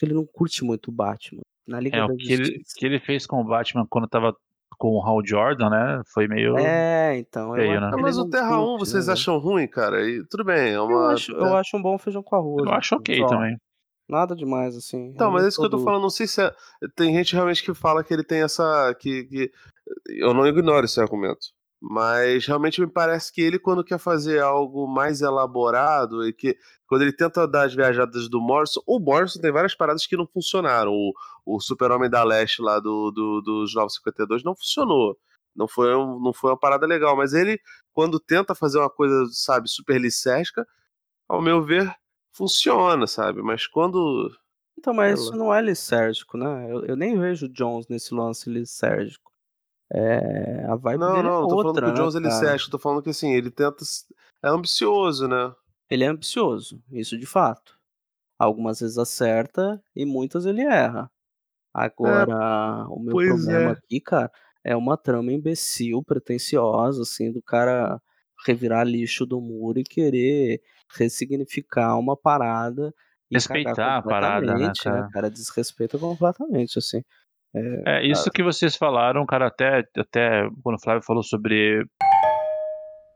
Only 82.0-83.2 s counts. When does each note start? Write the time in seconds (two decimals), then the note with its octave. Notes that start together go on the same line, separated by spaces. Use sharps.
82.01 G5
82.12 A5
82.23 D#5